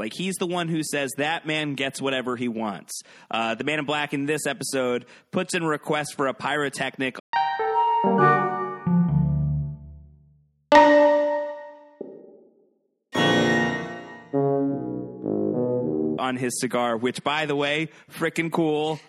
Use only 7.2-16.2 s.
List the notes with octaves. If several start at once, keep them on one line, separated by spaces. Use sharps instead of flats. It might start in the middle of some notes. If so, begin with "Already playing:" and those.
G5 A#5
A4
A#5
G3 A#3
D3 F#4 G#5 D6 F#6
F3
D2
D4 A#5
A#1 F2 A#2 D3 E3 C#6 A#6
C#3
B1
G#1
B2
D#2